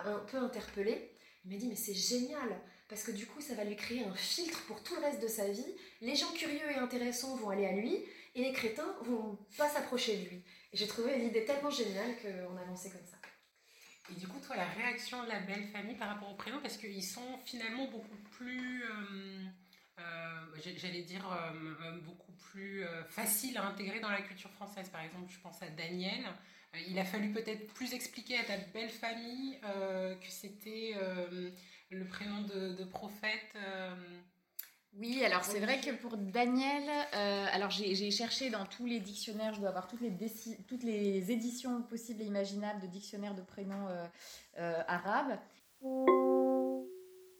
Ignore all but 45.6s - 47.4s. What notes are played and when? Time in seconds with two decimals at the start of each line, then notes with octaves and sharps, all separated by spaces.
45.84 C4
46.08 F#4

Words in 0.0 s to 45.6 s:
a un peu interpellé, il m'a dit, mais c'est génial, parce que du coup, ça va lui créer un filtre pour tout le reste de sa vie. Les gens curieux et intéressants vont aller à lui, et les crétins vont pas s'approcher de lui. Et j'ai trouvé l'idée tellement géniale qu'on a lancé comme ça. Et du coup, toi, la réaction de la belle famille par rapport au prénom, parce qu'ils sont finalement beaucoup plus, euh, euh, j'allais dire, euh, beaucoup plus faciles à intégrer dans la culture française. Par exemple, je pense à Daniel. Il a fallu peut-être plus expliquer à ta belle famille que c'était le prénom de, prophète. Oui, alors c'est vrai que pour Daniel, alors j'ai cherché dans tous les dictionnaires, je dois avoir toutes les, toutes les éditions possibles et imaginables de dictionnaires de prénoms arabes,